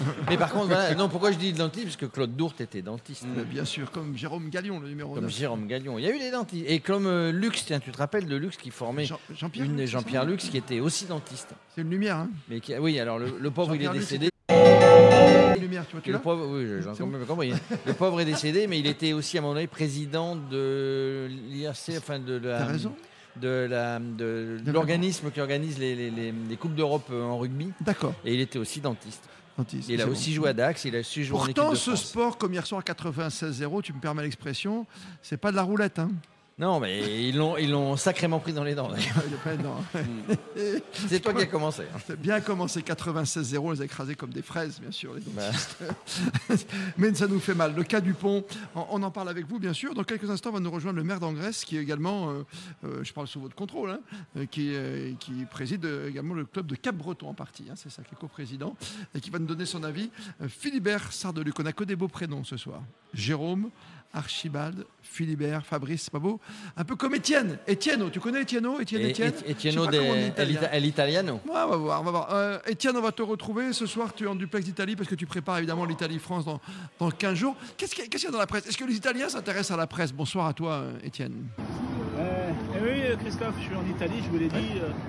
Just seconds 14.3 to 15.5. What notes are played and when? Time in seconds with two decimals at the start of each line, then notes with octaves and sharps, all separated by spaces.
14.49 B1 A2 E3
14.65 G4
14.81 B1 A2 E3 A4
15.11 E2 D3 F#3 A4
15.27 G4